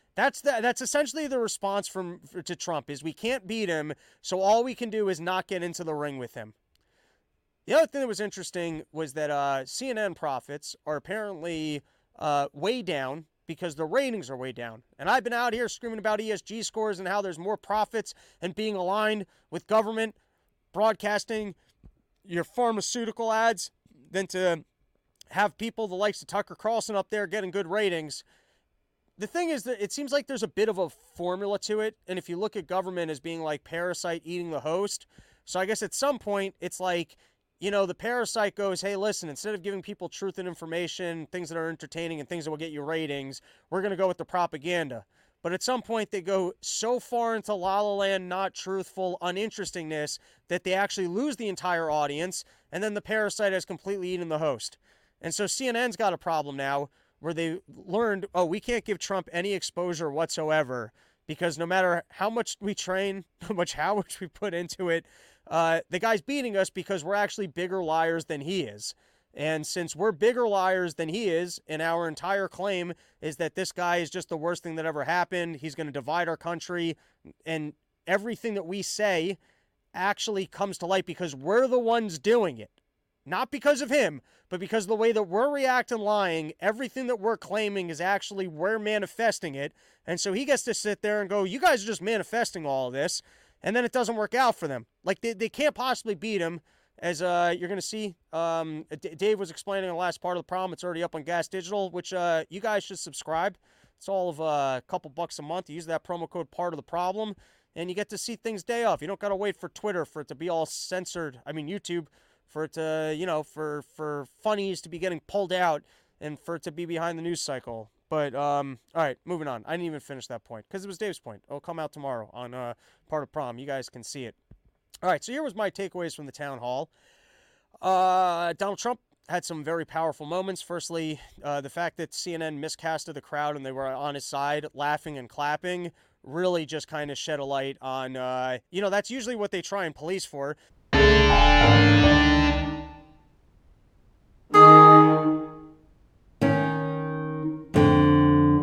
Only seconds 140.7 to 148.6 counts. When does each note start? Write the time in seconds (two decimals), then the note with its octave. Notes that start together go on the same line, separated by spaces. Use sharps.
140.94 C2 C#3 A3 D4 A4
141.30 D#1 F5 G5 G#5
141.61 A1 G#2 A#4 F5
142.03 C#2 D#3 D5
144.54 D#3 G#4
146.41 D#3 C#4
147.74 F2 D3 G5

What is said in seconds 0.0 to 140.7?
that's the, that's essentially the response from to Trump is we can't beat him, so all we can do is not get into the ring with him. The other thing that was interesting was that uh, CNN profits are apparently uh, way down because the ratings are way down. And I've been out here screaming about ESG scores and how there's more profits and being aligned with government broadcasting your pharmaceutical ads than to have people the likes of Tucker Carlson up there getting good ratings. The thing is that it seems like there's a bit of a formula to it. And if you look at government as being like parasite eating the host, so I guess at some point it's like you know, the parasite goes, hey, listen, instead of giving people truth and information, things that are entertaining and things that will get you ratings, we're going to go with the propaganda. But at some point, they go so far into La La Land, not truthful, uninterestingness, that they actually lose the entire audience, and then the parasite has completely eaten the host. And so CNN's got a problem now where they learned, oh, we can't give Trump any exposure whatsoever because no matter how much we train, how much how much we put into it, uh, the guy's beating us because we're actually bigger liars than he is. And since we're bigger liars than he is, and our entire claim is that this guy is just the worst thing that ever happened, he's going to divide our country, and everything that we say actually comes to light because we're the ones doing it. Not because of him, but because the way that we're reacting lying, everything that we're claiming is actually we're manifesting it. And so he gets to sit there and go, You guys are just manifesting all of this. And then it doesn't work out for them. Like they, they can't possibly beat him. As uh, you're going to see, um, D- Dave was explaining the last part of the problem. It's already up on Gas Digital, which uh, you guys should subscribe. It's all of uh, a couple bucks a month. You use that promo code part of the problem, and you get to see things day off. You don't got to wait for Twitter for it to be all censored. I mean, YouTube for it to, you know, for for funnies to be getting pulled out and for it to be behind the news cycle. But um, all right, moving on. I didn't even finish that point because it was Dave's point. It'll come out tomorrow on uh, part of prom. You guys can see it. All right, so here was my takeaways from the town hall. Uh, Donald Trump had some very powerful moments. Firstly, uh, the fact that CNN miscasted the crowd and they were on his side, laughing and clapping, really just kind of shed a light on, uh, you know, that's usually what they try and police for,